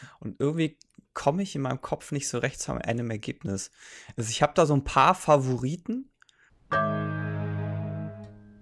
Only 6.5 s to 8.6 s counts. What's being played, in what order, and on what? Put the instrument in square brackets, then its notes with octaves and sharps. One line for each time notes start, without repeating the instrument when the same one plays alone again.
[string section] G#2 G#3 [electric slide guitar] D#3 [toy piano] C#5 D6 [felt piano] E5 G6 G#6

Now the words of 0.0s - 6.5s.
Und irgendwie komme ich in meinem Kopf nicht so recht zu einem Ergebnis. Also ich habe da so ein paar Favoriten,